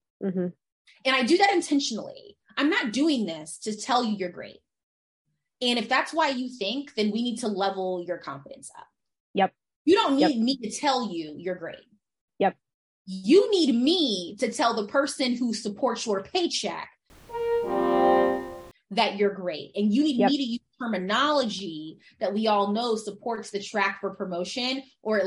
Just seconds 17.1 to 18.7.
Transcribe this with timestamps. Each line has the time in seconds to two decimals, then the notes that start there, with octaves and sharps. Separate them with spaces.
17.30 A#4
17.64 A#2 F3 G3 C4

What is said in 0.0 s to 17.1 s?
Mm-hmm. And I do that intentionally. I'm not doing this to tell you you're great. And if that's why you think, then we need to level your confidence up. Yep. You don't need yep. me to tell you you're great. Yep. You need me to tell the person who supports your paycheck